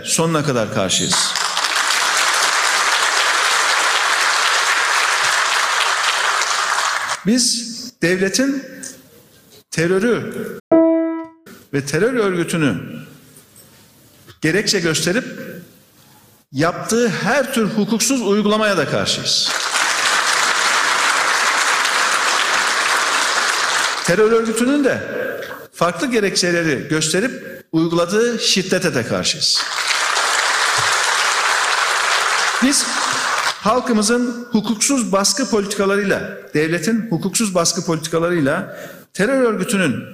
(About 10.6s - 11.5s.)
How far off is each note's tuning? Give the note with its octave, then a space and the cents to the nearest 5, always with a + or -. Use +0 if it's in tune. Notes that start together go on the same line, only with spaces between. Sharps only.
E4 -20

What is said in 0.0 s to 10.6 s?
sonuna kadar karşıyız. Biz devletin terörü